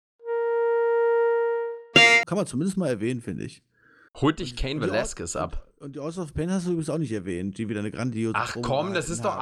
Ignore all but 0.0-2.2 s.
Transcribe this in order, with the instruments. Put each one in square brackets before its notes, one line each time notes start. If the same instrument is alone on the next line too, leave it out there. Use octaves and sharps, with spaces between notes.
[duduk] A#4
[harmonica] A#3 [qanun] F5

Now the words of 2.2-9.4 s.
Kann man zumindest mal erwähnen, finde ich. Holt dich Kane Velasquez ab. Und die House of Pain hast du übrigens auch nicht erwähnt, die wieder eine grandiose Ach komm, das ist doch haben.